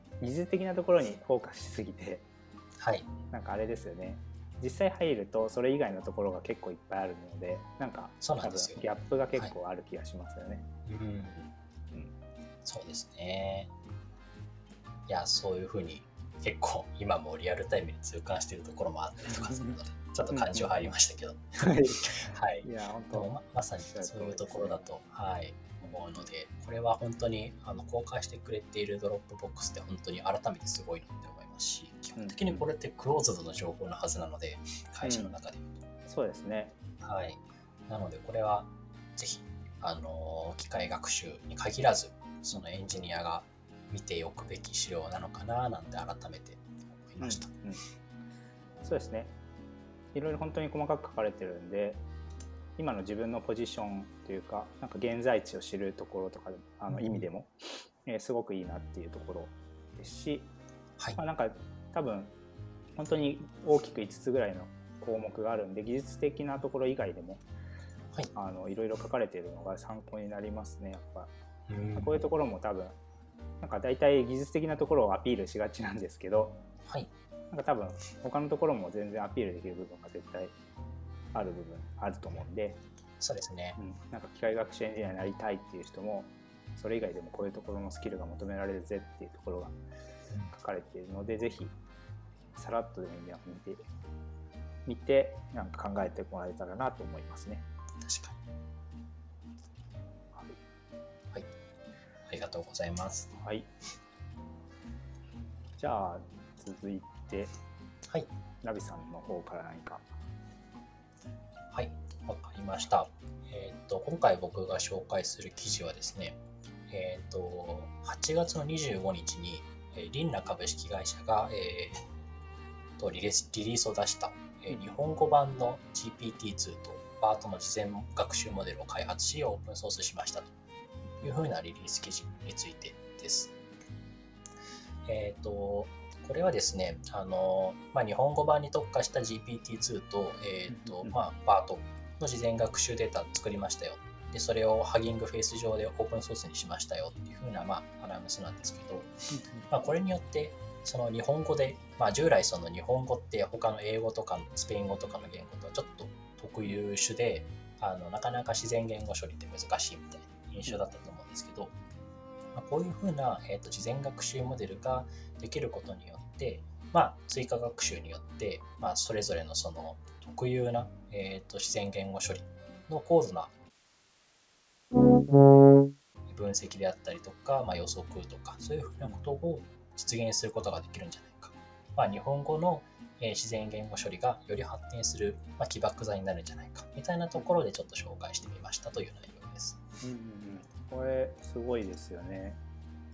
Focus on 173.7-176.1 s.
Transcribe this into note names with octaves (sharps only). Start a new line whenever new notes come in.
C#2 B3
C#3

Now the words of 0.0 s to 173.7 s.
技術的なところにフォーカスしすぎてはい。なんかあれですよね実際入るとそれ以外のところが結構いっぱいあるのでなんか多分ギャップが結構ある気がしますよね。うん。うん。そうですね。いやそういうふうに結構今もリアルタイムに痛感しているところもあったりとかするのでちょっと感情入りましたけど。はい。いや本当ままさにそういうところだと、はい、思うので、これは本当にあの公開してくれているドロップボックスって本当に改めてすごいなって思いますし、基本的にこれってクローズドの情報のはずなので、会社の中で。そうですね。はい。なので、これはぜひ、あの、機械学習に限らず、そのエンジニアが見ておくべき資料なのかななんて改めて思いました。うんうんそうですね。いろいろ本当に細かく書かれてるんで今の自分のポジションというかなんか現在地を知るところとかあの意味でも、えーすごくいいなっていうところですし、はいまあ、なんか多分 本当に大きく5つぐらいの 項目があるんで技術的なところ以外でも、はいあのいろいろ書かれているのが参考になりますねやっぱ。うんこういうところも多分なんか大体技術的なところをアピールしがちなんですけどはい。なんか多分他のところも全然アピールできる部分が絶対ある部分あると思うんで、そうですねう。ん、なんか機械学習エンジニアになりたいっていう人もそれ以外でもこういうところのスキルが求められるぜっていうところが書かれているのでぜひさらっとでもいいんで見て見てなんか考えてもらえたらなと思いますね。確かに。はい。ありがとうございます。はい。じゃあ続いて、はい。ナビさんの方から何か。はい、わかりました。えっ、と、今回僕が紹介する記事はですね、えっ、と、8月の25日に、えー、リンナ株式会社が、えー、とリリースを出した、えー、日本語版の GPT-2 と BART の事前学習モデルを開発しオープンソースしましたというふうなリリース記事についてです。えっ、ー、と、これはですね、あの、まあ、日本語版に特化した GPT-2 と、えっ、ー、と、まあ、BART の事前学習データ作りましたよ。で、それをハギングフェイス上でオープンソースにしましたよ。っていうふうな、まあ、アナウンスなんですけど、まあ、これによって、その日本語で、まあ、従来その日本語って他の英語とかスペイン語とかの言語とはちょっと特有種で、あのなかなか自然言語処理って難しいみたいな印象だったと思うんですけど、まあ、こういうふうな、えーと、事前学習モデルができることによって、まあ、追加学習によって、まあ、それぞれのその特有な、えーと、自然言語処理の高度な